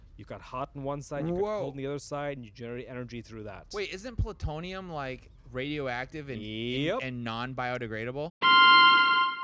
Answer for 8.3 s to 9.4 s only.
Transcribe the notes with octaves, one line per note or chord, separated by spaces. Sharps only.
C6 F6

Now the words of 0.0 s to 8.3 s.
You've got hot on one side, you've got Whoa. cold on the other side, and you generate energy through that. Wait, isn't plutonium like radioactive and, Yep. and non biodegradable?